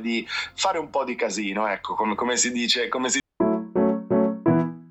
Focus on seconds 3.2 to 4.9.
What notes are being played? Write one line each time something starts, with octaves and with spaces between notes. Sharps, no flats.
F#3 A3 E4
F#3 A3 C#4
F#3 A3 C#4
E3 B3 E4